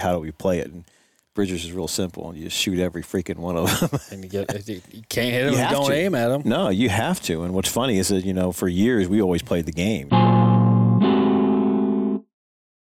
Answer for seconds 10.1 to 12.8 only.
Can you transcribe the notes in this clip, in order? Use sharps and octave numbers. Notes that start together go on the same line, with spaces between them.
A#2 F#3 F4 C5 G#5
G#3 A3 C4 F#4 G4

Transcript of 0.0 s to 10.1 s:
How do we play it? And Bridger's is real simple. You just shoot every freaking one of them. And you get you can't hit them. You You don't to. aim at them. no, you have to. And what's funny is that you know, for years we always played the game.